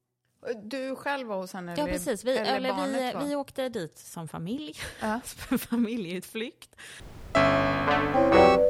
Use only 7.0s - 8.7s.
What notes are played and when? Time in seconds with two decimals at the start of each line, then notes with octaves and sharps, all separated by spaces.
7.35 G1 C#4 E5
7.87 D3 A3
8.14 C4 E4 C#5 G5
8.32 C2 F2 F#3 G4 B4 D5 C#6 E6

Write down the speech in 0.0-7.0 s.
Du själv var hos henne? Ja, eller, precis. Vi, eller, eller vi, vi åkte dit som familj. Ja. Familjeutflykt.